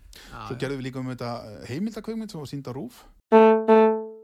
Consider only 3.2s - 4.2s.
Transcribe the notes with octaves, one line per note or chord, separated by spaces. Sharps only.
A3
A3